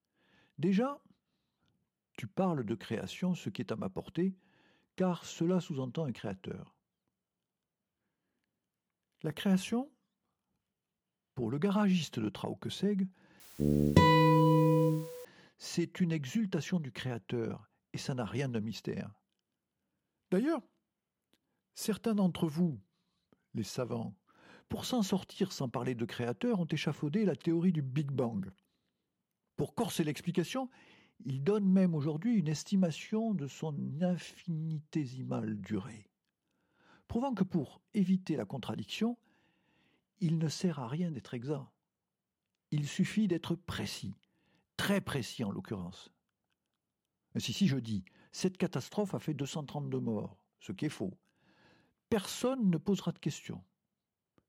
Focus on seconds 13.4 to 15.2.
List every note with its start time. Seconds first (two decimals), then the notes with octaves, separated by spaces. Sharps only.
13.59 D2
13.96 D#3 B4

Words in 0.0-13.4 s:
Déjà, tu parles de création, ce qui est à ma portée, car cela sous-entend un créateur. La création, pour le garagiste de Traukeseg,